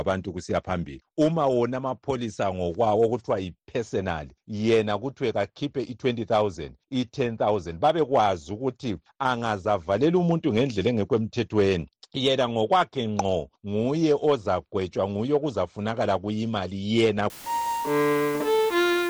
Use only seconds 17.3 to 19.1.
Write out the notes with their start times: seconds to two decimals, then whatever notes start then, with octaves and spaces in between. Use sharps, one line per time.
17.46 A#5
17.87 D3
18.44 A4
18.73 F4